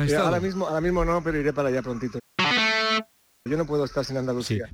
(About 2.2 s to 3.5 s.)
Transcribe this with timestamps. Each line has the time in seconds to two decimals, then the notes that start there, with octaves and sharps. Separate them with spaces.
2.40 F#3
2.45 D3
2.51 B3
2.57 A3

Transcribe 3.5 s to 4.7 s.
Yo no puedo estar sin Sí, Andalucía.